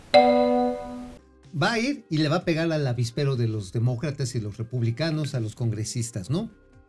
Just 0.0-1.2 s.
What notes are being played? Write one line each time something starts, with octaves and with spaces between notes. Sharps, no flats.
B3 D5 F#5